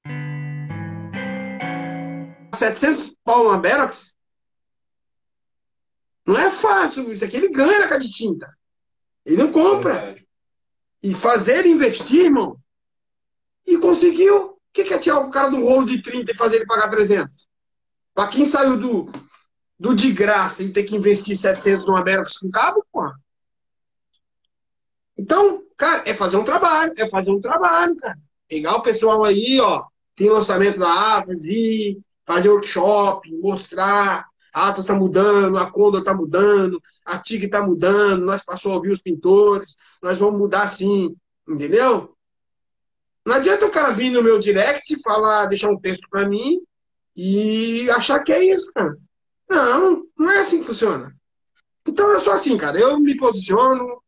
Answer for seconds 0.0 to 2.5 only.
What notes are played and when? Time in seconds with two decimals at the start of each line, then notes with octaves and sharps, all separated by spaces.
0.05 D3 B3
0.69 G#2 E3
1.13 G3 C4 E4 G4 B4 C5
1.60 E3 C#4 B4 C5 F#5